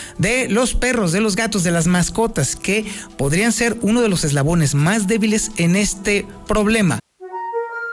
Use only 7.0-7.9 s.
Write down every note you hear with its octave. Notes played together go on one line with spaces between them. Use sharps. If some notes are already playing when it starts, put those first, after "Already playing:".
F#4
A#5
A#4
F6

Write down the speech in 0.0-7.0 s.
de los perros, de los gatos, de las mascotas, que podrían ser uno de los eslabones más débiles en este problema